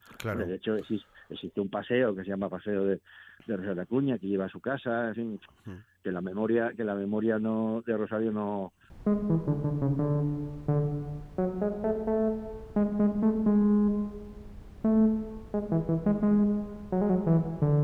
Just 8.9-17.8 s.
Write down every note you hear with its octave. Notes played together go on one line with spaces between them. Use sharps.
G#3
E3
D3
D3
C#3
D3
D3
F#3
G#3
A3
A3
G#3
G#3
A3
G#3
A3
G#3
E3
E3
G#3
G#3
F#3
G#3
F#3
E3
D3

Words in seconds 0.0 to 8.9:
Claro. De hecho, existe, un paseo que se llama Paseo de, de Rosario Acuña, que lleva a su casa, que la memoria, que la memoria no de Rosario no,